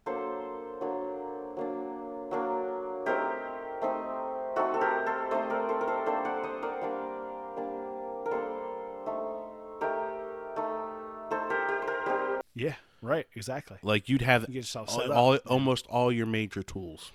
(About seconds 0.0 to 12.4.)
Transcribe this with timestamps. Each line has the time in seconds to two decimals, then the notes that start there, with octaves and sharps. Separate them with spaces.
0.06 F#3 A#3 D4 A4 C5
0.81 F#3 A#3 D4
1.57 F#3 A#3 D4
2.31 F#3 A#3 D4
3.06 A3 C4 D#4 G4 A#4
3.82 A3 C4 D#4
4.56 A3 C4 D#4 F#4 A4
4.74 A4
4.81 G4 A#4
5.06 A4 C5
5.31 A3 C4 D#4 C5 D#5
5.50 A#4 D5
5.69 A4 C5
5.81 A#4
5.88 A4 C5
6.06 G3 A#3 D4 A4 C5
6.25 D5 F#5
6.44 C5 D#5
6.62 A#4 D5
6.81 G3 A#3 D4
7.57 G3 A#3 D4
8.26 A#4
8.31 G3 A#3 D4 A4 C5
9.06 A3 D#4
9.81 A3 D#4 G4 A#4
10.56 A3 D#4
11.31 A3 D#4 A4 C5
11.50 G4 A#4
11.69 G4
11.82 C5
11.87 G4 A#4
12.06 G3 C4 D#4 G4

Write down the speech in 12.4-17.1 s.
Yeah, right. Exactly. Like you'd have You all, all- almost all your major tools.